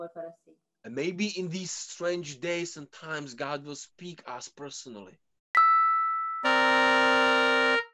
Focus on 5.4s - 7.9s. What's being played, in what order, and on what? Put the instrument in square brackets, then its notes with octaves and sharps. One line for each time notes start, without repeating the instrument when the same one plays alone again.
[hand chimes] E6 B6
[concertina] C4 D5 [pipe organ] A#4